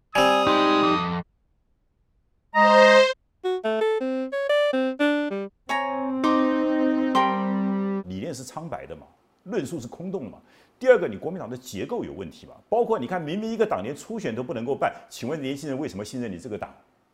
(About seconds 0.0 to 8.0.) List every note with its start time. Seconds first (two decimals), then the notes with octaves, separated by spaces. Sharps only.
0.15 G3 C4 G#5 D#6
0.47 B1 G#3 D#4 G4
0.83 F2
2.55 G#3 C5 D#5 A#5
3.44 F#4
3.64 A3
3.81 A4
4.00 C4
4.32 C#5
4.49 D5
4.73 C4
5.00 D4
5.30 G3
5.69 C4 C#5 G#5 A#5
6.24 D#4 C6 D6
7.15 G3 A#4 G5 C6